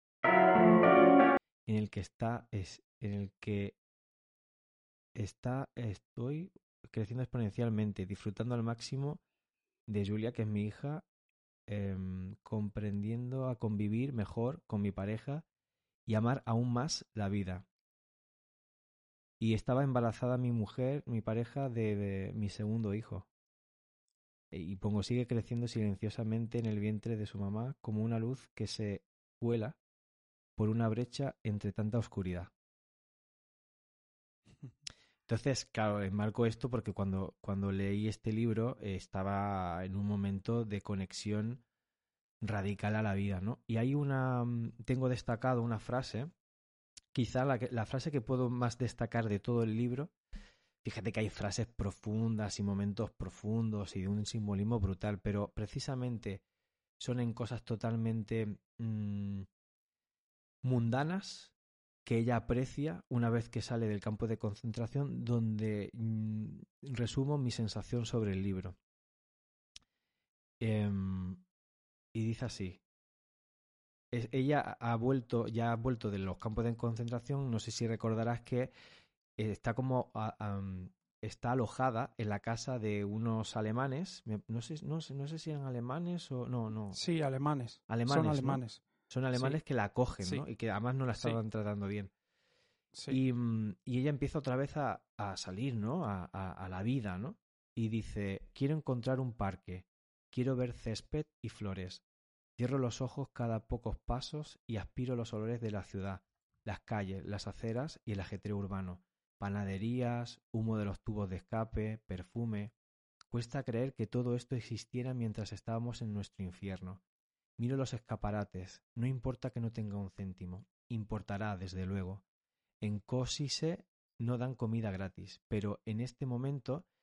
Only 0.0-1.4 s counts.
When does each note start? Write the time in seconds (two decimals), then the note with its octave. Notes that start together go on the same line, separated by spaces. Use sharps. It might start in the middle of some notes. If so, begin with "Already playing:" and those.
0.24 F#3 E4 F4 A#4 E5
0.55 F3 A3
0.83 C#4 F4 F#4 D5
1.19 A#3 C#4 F4 G4 C#5